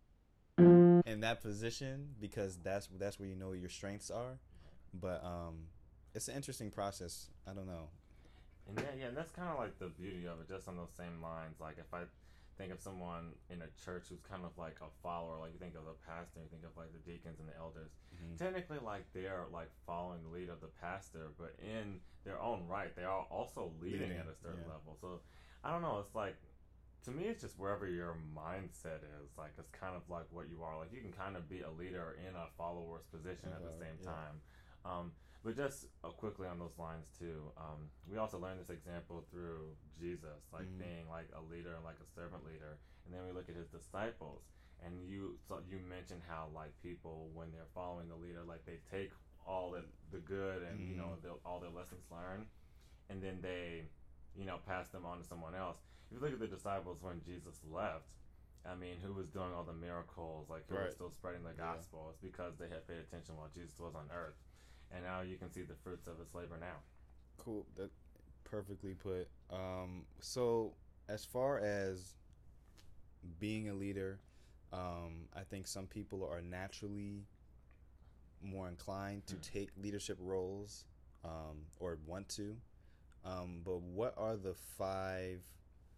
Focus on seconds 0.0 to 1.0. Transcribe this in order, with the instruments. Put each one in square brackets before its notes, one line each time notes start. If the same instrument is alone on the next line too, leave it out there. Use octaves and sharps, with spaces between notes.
[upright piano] F3